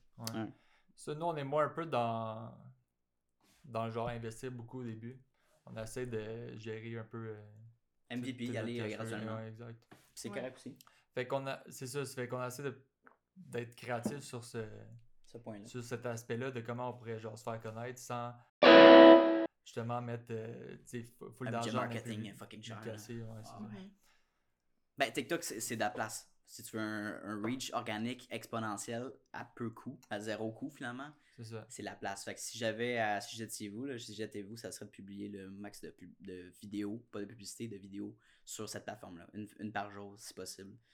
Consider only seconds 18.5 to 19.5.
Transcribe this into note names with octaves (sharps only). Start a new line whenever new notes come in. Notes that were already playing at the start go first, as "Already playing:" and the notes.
E4 B4 C#5 D5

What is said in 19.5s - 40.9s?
justement mettre, euh, tu sais, full d'argent. marketing fucking cher, casser, ouais, c'est ça. ouais. Ben, TikTok, c'est de la place. Si tu veux un, un reach organique exponentiel à peu coût, à zéro coût finalement, C'est ça. c'est la place. Fait que si j'avais à si j'étais vous, là, si j'étais vous, ça serait de publier le max de, pub- de vidéos, pas de publicité, de vidéos sur cette plateforme-là. Une, une par jour, si possible.